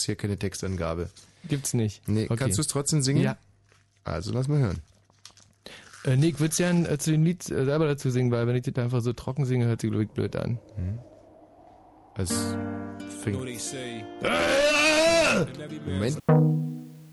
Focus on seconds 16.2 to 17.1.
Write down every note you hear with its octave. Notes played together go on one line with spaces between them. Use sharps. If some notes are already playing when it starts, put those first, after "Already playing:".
D#3 B3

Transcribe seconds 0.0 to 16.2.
hier keine Textangabe. Gibt's nicht. Nee, Okay. kannst du es trotzdem singen? Ja. Also lass mal hören. Äh, nee, ich würde gern äh, zu dem Lied äh, selber dazu singen, weil wenn ich das einfach so trocken singe, hört sich glaube ich blöd an. Es fängt. Moment